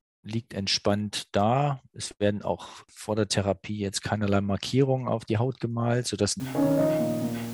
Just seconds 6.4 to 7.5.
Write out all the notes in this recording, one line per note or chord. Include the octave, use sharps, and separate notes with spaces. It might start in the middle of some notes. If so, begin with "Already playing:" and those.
Already playing: C3
D#3 C#4
F3 D#4
A#2
A#2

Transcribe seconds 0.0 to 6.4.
liegt entspannt da. Es werden auch vor der Therapie jetzt keinerlei Markierungen auf die Haut gemalt, sodass in